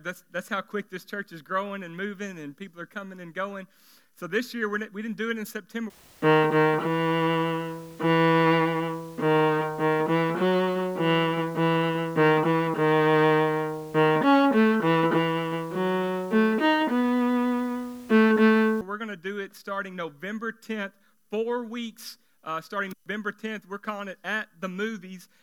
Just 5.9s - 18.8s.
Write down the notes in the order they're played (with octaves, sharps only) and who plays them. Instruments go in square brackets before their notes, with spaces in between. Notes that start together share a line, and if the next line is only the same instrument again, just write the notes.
[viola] D#3
D#3
E3
E3
D#3
D#3
E3
F#3
E3
E3
D#3
E3
D#3
D#3
C#4
A3
E3
E3
F#3
A3
D#4
B3
A3
A3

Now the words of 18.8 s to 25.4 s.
We're going to do it starting November 10th, four weeks. Uh, starting November 10th, we're calling it At the Movies.